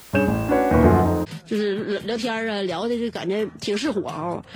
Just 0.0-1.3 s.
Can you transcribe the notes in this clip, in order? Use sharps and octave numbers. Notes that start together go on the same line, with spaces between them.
G2 C#4 G#4 C#5 G6 E7
A1
C#4 D4 F#4 B4 C#5
D#2 A#2 D#4 E4 B4 C#6
F#2 D3 F3 F#3 A3 F4
F2 D#4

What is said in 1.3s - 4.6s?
就是聊天啊，聊的就感觉挺是火候。